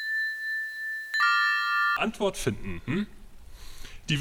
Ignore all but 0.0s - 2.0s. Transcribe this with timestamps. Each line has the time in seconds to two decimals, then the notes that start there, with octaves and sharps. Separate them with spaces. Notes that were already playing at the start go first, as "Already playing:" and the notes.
Already playing: A6
1.14 A6
1.20 D6 F6 A#6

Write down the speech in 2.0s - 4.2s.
Antwort finden? Hm? Die